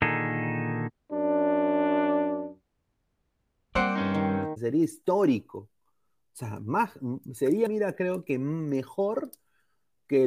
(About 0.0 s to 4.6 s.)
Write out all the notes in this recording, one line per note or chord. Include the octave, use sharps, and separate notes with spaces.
A#2 D3 D#3 D#4 G#4 A4
F#2 D4
G3 A#3 C4 C5 D5 F#5
G2 C#4 D#4
D#3